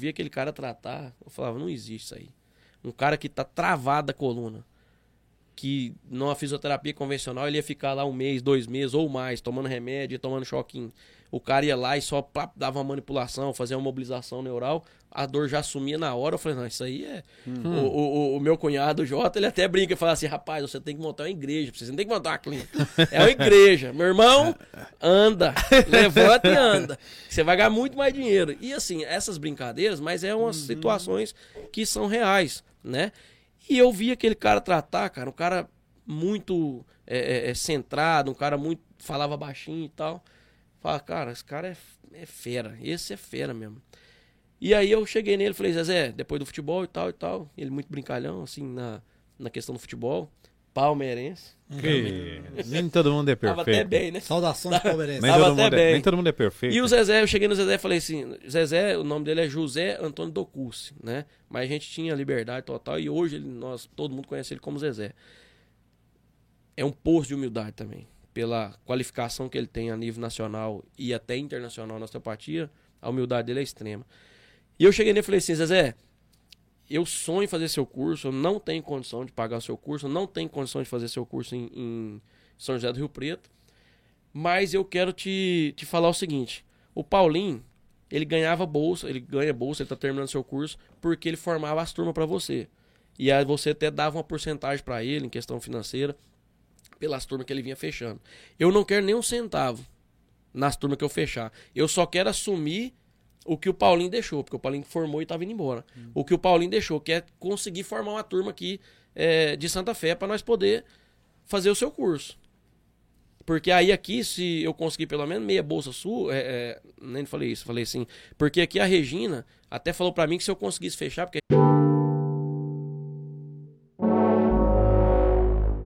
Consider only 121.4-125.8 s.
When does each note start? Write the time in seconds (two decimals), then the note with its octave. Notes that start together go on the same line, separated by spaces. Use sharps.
121.50 D3 A#3 G4 A4 B4
124.02 G#2 F#3 A3
124.50 G#1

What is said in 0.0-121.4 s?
vi aquele cara tratar, eu falava, não existe isso aí. Um cara que tá travado da coluna, que numa fisioterapia convencional ele ia ficar lá um mês, dois meses ou mais, tomando remédio, tomando choquinho. O cara ia lá e só plá, dava uma manipulação, fazia uma mobilização neural, a dor já sumia na hora. Eu falei, não, isso aí é. O, o, o meu cunhado, o Jota, ele até brinca e fala assim: rapaz, você tem que montar uma igreja, você não tem que montar uma clínica. É uma igreja. Meu irmão, anda, levanta e anda. Você vai ganhar muito mais dinheiro. E assim, essas brincadeiras, mas é umas situações que são reais, né? E eu vi aquele cara tratar, cara, um cara muito é, é, é, centrado, um cara muito. falava baixinho e tal. Fala, cara, esse cara é, é fera, esse é fera mesmo. E aí eu cheguei nele e falei, Zezé, depois do futebol e tal e tal. Ele muito brincalhão, assim, na, na questão do futebol. Palmeirense. Que... Nem todo mundo é Tava perfeito. até bem, né? Saudações palmeirenses. Nem Tava todo, até mundo é, bem. nem todo mundo é perfeito. E o Zezé, eu cheguei no Zezé e falei assim, Zezé, o nome dele é José Antônio Docucci, né? Mas a gente tinha liberdade total e hoje ele, nós, todo mundo conhece ele como Zezé. É um posto de humildade também. Pela qualificação que ele tem a nível nacional e até internacional na osteopatia, a humildade dele é extrema. E eu cheguei nele e falei assim, Zezé, eu sonho em fazer seu curso, eu não tenho condição de pagar seu curso, eu não tenho condição de fazer seu curso em, em São José do Rio Preto, mas eu quero te, te falar o seguinte: o Paulinho, ele ganhava bolsa, ele ganha bolsa, ele tá terminando seu curso, porque ele formava as turmas para você. E aí você até dava uma porcentagem para ele em questão financeira, pelas turmas que ele vinha fechando. Eu não quero nem um centavo nas turmas que eu fechar. Eu só quero assumir o que o Paulinho deixou, porque o Paulinho formou e tava indo embora. O que o Paulinho deixou, que é conseguir formar uma turma aqui é, de Santa Fé para nós poder fazer o seu curso. Porque aí aqui, se eu conseguir pelo menos meia bolsa sua, é, é, nem falei isso, falei assim, porque aqui a Regina até falou pra mim que se eu conseguisse fechar, porque a